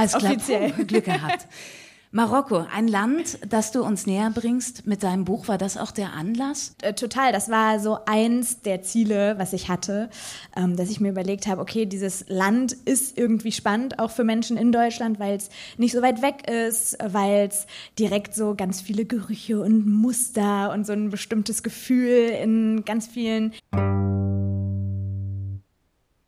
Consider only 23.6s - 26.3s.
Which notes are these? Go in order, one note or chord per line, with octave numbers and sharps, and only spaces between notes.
G2 G3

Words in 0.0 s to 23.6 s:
Alles klar. Offiziell. Glück gehabt. Marokko, ein Land, das du uns näher bringst mit deinem Buch. War das auch der Anlass? Äh, total. Das war so eins der Ziele, was ich hatte, ähm, dass ich mir überlegt habe, okay, dieses Land ist irgendwie spannend, auch für Menschen in Deutschland, weil es nicht so weit weg ist, weil es direkt so ganz viele Gerüche und Muster und so ein bestimmtes Gefühl in ganz vielen